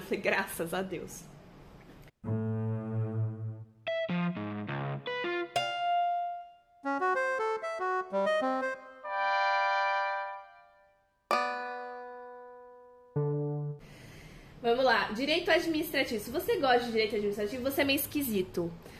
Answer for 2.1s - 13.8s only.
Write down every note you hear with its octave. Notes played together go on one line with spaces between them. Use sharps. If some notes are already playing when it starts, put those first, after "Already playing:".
A2
E5
F3
G#2
C#2
B4
F4
F5
C#4
F#4
C5
A4
E5
F#4
G3
D#5
C4
C5
D5 F5 G5 B5
B3 D5
D3